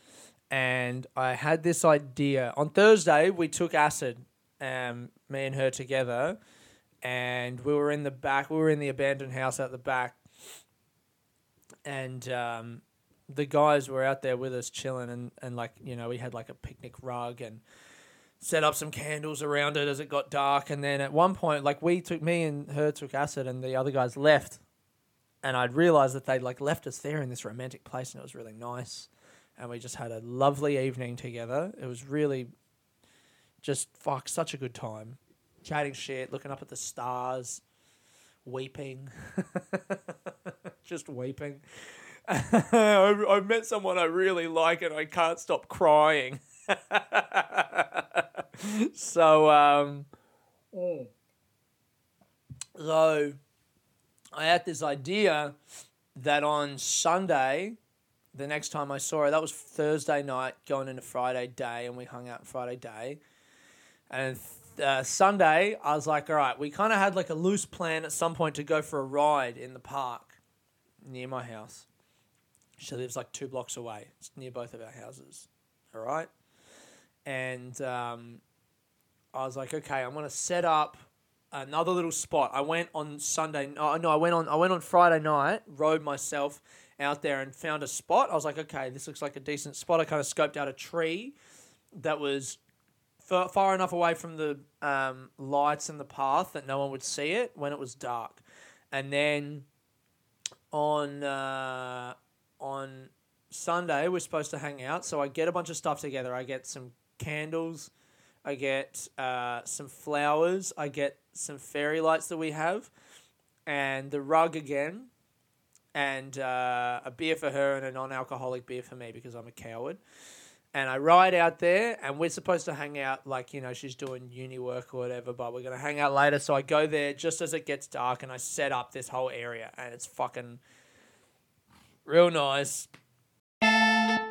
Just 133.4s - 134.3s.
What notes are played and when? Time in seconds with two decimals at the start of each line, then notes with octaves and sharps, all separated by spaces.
133.62 A3 A4 F5 A5